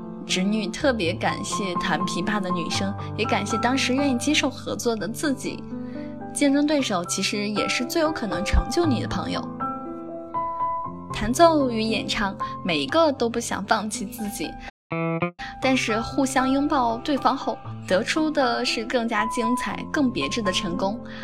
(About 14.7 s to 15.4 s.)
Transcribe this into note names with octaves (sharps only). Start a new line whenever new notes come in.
E3
F3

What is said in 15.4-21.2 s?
但是互相拥抱对方后，得出的是更加精彩、更别致的成功。